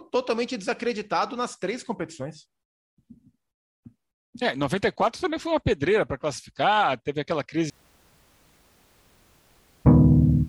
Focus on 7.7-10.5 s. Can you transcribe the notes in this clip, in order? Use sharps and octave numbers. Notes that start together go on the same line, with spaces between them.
D#1 C#2 D#3 B3